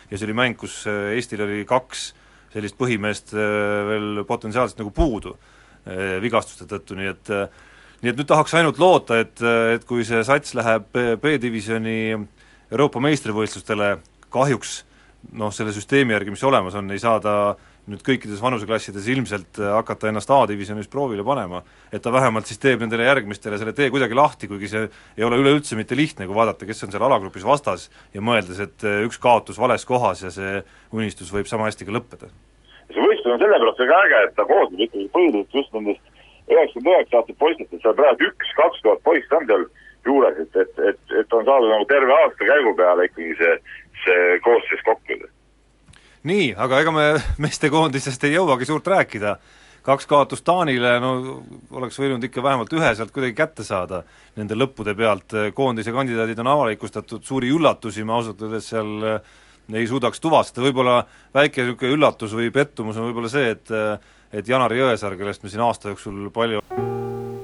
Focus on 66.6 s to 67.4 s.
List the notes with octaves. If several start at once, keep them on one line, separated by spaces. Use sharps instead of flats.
F#4
A#2 G4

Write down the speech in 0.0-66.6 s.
ja see oli mäng, kus Eestil oli kaks sellist põhimeest veel potentsiaalselt nagu puudu vigastuste tõttu, nii et nii et nüüd tahaks ainult loota, et, et kui see sats läheb B-divisjoni Euroopa meistrivõistlustele kahjuks noh, selle süsteemi järgi, mis olemas on, ei saa ta nüüd kõikides vanuseklassides ilmselt äh, hakata ennast A-divisjonis proovile panema, et ta vähemalt siis teeb nendele järgmistele selle tee kuidagi lahti, kuigi see ei ole üleüldse mitte lihtne, kui vaadata, kes on seal alagrupis vastas ja mõeldes, et äh, üks kaotus vales kohas ja see unistus võib sama hästi ka lõppeda. see võistlus on sellepärast väga äge, et ta koosneb ikkagi põhiliselt just nendest üheksakümmend üheksa aastat poistest, et seal praegu üks, kaks tuhat poissi on seal juures, et, et, et, et on saadud nagu terve aasta käigu peale ikkagi see, see koosseis kokku nii, aga ega me meestekoondisest ei jõuagi suurt rääkida, kaks kaotust Taanile, no oleks võinud ikka vähemalt ühe sealt kuidagi kätte saada. Nende lõppude pealt, koondise kandidaadid on avalikustatud, suuri üllatusi me ausalt öeldes seal eh, ei suudaks tuvastada, võib-olla väike niisugune üllatus või pettumus on võib-olla see, et et Janar Jõesaar, kellest me siin aasta jooksul palju